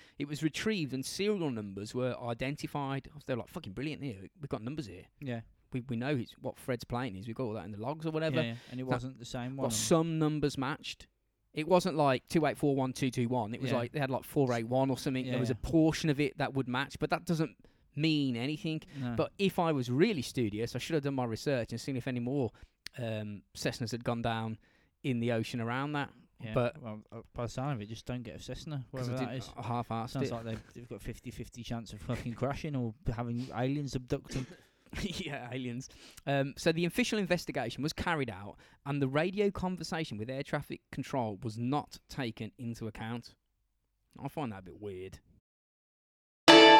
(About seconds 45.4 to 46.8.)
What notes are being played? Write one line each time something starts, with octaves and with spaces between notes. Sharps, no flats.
E4 A4 D5 A5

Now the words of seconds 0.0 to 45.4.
It was retrieved and serial numbers were identified. They're like fucking brilliant here. We've got numbers here. Yeah, We we know it's what Fred's plane is. We've got all that in the logs or whatever. yeah, yeah. and it That- wasn't the same one. Well, some numbers matched. It wasn't like two eight four one two two one. It was Yeah. like they had like four eight one or something. Yeah, there was a portion of it that would match, but that doesn't mean anything. No. But if I was really studious, I should have done my research and seen if any more um, Cessnas had gone down in the ocean around that. yeah. but- well, uh, by the sound of it, just don't get a Cessna. Whatever that is. half-assed Sounds it. like they've, they've got 50-50 chance of fucking crashing or having aliens abduct them. yeah, aliens. Um, so the official investigation was carried out, and the radio conversation with air traffic control was not taken into account. I find that a bit weird.